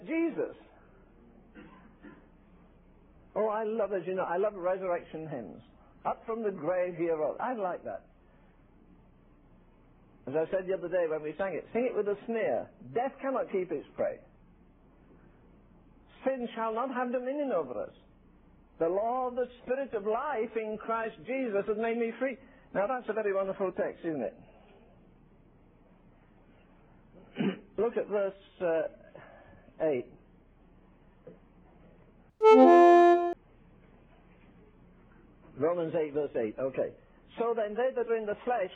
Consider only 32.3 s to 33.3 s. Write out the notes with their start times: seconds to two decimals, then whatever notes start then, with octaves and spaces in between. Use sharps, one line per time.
32.43 A4
32.53 C4
32.63 F4